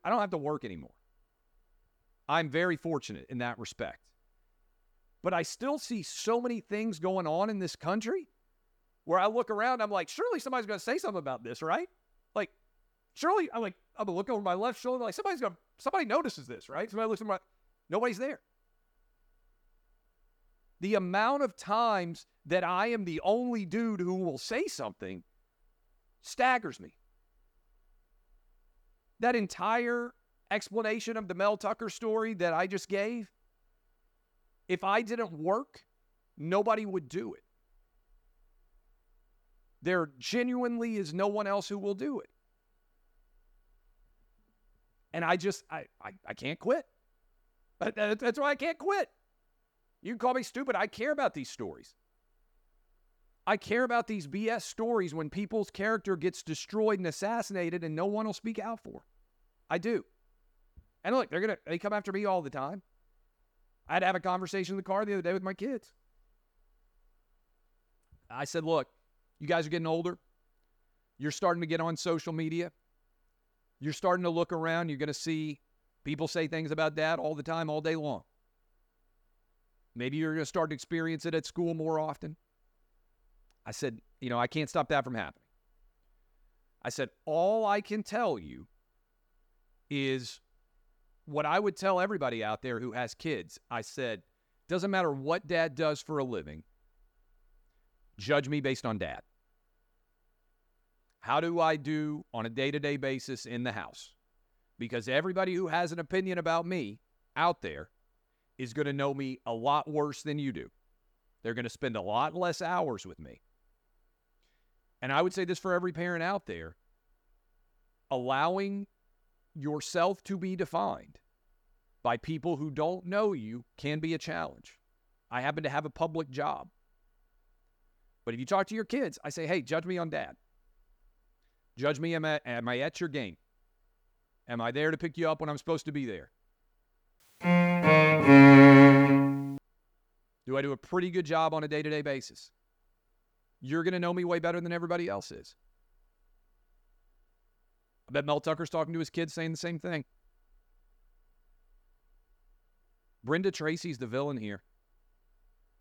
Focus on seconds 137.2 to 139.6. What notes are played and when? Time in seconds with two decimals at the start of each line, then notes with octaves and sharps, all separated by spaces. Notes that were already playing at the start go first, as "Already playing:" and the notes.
137.42 F3
137.83 D#3
138.23 C#3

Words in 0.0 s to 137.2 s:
I don't have to work anymore. I'm very fortunate in that respect. But I still see so many things going on in this country where I look around, I'm like, surely somebody's going to say something about this, right? Like, surely, I'm like, I'm gonna look over my left shoulder, like somebody's going to, somebody notices this, right? Somebody looks at my, nobody's there. The amount of times that I am the only dude who will say something staggers me. That entire explanation of the Mel Tucker story that I just gave, if I didn't work, nobody would do it. There genuinely is no one else who will do it. And I just, I, I, I can't quit. That's why I can't quit. You can call me stupid. I care about these stories. I care about these BS stories when people's character gets destroyed and assassinated and no one will speak out for. I do. And look, they're gonna they come after me all the time. I had to have a conversation in the car the other day with my kids. I said, look, you guys are getting older. You're starting to get on social media. You're starting to look around. You're going to see people say things about dad all the time, all day long. Maybe you're going to start to experience it at school more often. I said, you know, I can't stop that from happening. I said, all I can tell you is what I would tell everybody out there who has kids. I said, doesn't matter what dad does for a living, judge me based on dad. How do I do on a day to day basis in the house? Because everybody who has an opinion about me out there is going to know me a lot worse than you do. They're going to spend a lot less hours with me. And I would say this for every parent out there allowing yourself to be defined by people who don't know you can be a challenge. I happen to have a public job. But if you talk to your kids, I say, hey, judge me on dad. Judge me, am I, am I at your game? Am I there to pick you up when I'm supposed to be there?